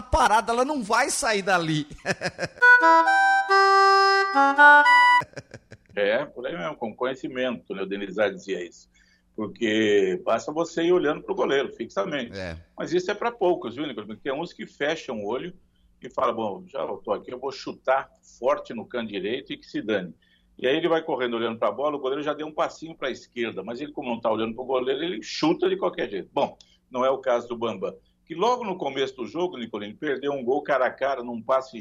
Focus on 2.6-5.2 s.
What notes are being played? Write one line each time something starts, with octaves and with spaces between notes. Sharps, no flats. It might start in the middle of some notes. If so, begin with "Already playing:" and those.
B4
E4
G5
G4
C#4
D4
B5